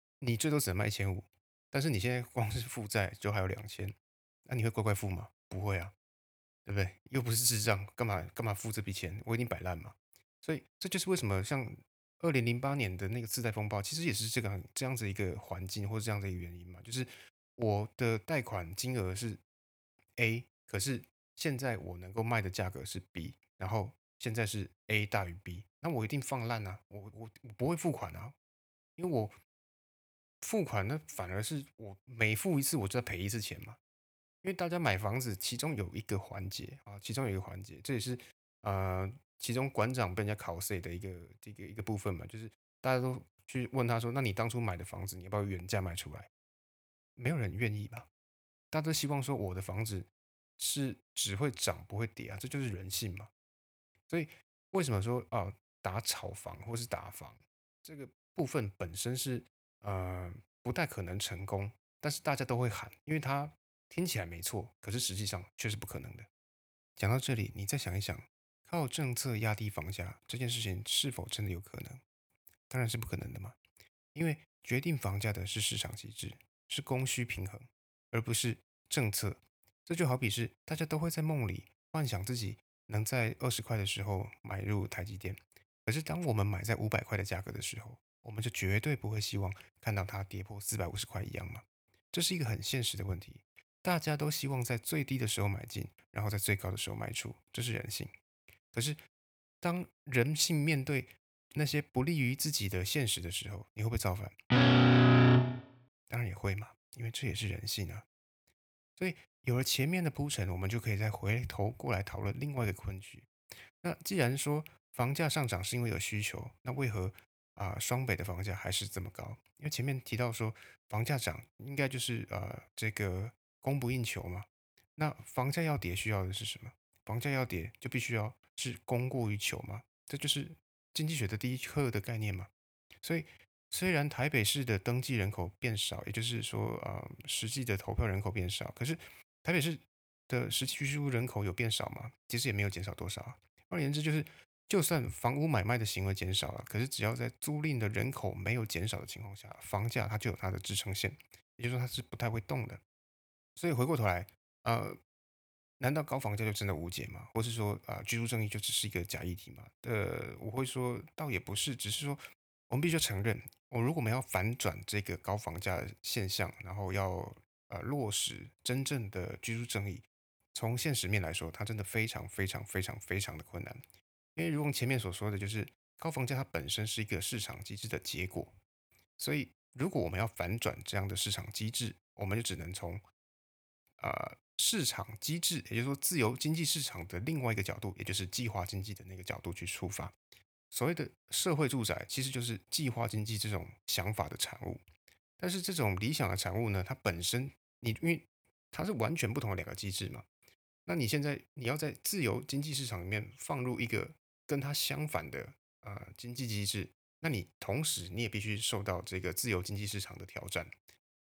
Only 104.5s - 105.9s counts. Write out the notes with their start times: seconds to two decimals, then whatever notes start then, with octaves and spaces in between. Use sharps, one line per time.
104.52 B2 C#4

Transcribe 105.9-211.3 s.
当然也会嘛，因为这也是人性啊。所以有了前面的铺陈，我们就可以再回头过来讨论另外一个困局。那既然说房价上涨是因为有需求，那为何啊双北的房价还是这么高？因为前面提到说房价涨应该就是呃这个供不应求嘛。那房价要跌需要的是什么？房价要跌就必须要是供过于求嘛。这就是经济学的第一课的概念嘛。所以。虽然台北市的登记人口变少，也就是说，呃，实际的投票人口变少，可是台北市的实际居住人口有变少吗？其实也没有减少多少。换言之，就是就算房屋买卖的行为减少了，可是只要在租赁的人口没有减少的情况下，房价它就有它的支撑线，也就是说它是不太会动的。所以回过头来，呃，难道高房价就真的无解吗？或是说，啊，居住正义就只是一个假议题吗？呃，我会说，倒也不是，只是说。我们必须承认，我如果我们要反转这个高房价现象，然后要呃落实真正的居住正义，从现实面来说，它真的非常非常非常非常的困难。因为如同前面所说的就是高房价它本身是一个市场机制的结果，所以如果我们要反转这样的市场机制，我们就只能从呃市场机制，也就是说自由经济市场的另外一个角度，也就是计划经济的那个角度去出发。所谓的社会住宅，其实就是计划经济这种想法的产物。但是这种理想的产物呢，它本身你因为它是完全不同的两个机制嘛。那你现在你要在自由经济市场里面放入一个跟它相反的啊经济机制，那你同时你也必须受到这个自由经济市场的挑战。